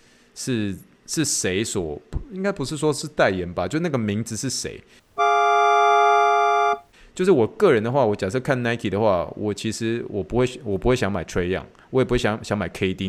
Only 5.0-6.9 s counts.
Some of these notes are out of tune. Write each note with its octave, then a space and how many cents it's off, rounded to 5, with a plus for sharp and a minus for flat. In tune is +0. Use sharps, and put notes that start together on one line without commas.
G#4 +0 F5 +0 D6 +0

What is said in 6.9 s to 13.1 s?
就是我个人的话，我假设看 Nike 的话，我其实我不会，我不会想买 Trae Young，我也不会想想买 KD。